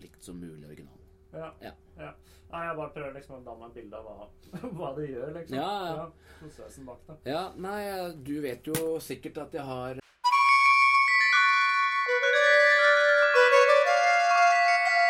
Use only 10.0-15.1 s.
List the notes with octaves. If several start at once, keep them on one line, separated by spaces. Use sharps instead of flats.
B5
C#6 D7
C#7
D7
C#7
C#7
B6
A6
C#6 D6 F#6
B4
C#5 F#6
D5 G#6
B6
B6
A6
F6
F#6
F#6
F6
D6
B4 C#6
C#5
C#6
D5
F5
C#6
D6
B6
C#7
F#5 B6
F5